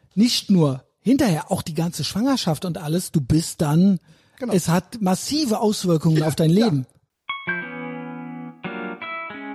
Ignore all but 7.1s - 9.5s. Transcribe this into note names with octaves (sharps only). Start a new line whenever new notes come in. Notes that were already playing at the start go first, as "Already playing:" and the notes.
C#6
F3 E4 G6
E3 B3 C#4
F#3 G3 A#3 D4 F4
E4 E5 E6
G#3 C#4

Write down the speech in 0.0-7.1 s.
nicht nur hinterher, auch die ganze Schwangerschaft und alles, du bist dann, Genau. es hat massive Auswirkungen auf dein Leben